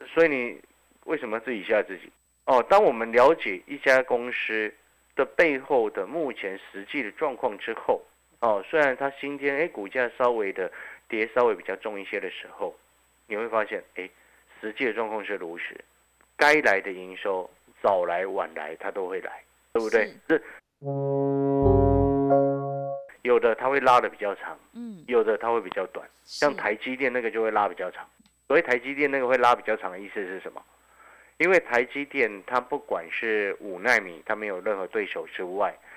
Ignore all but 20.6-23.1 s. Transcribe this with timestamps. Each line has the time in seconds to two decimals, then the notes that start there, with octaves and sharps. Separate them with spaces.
20.84 C#3
21.62 A1 G2 G4
22.30 C#5 F5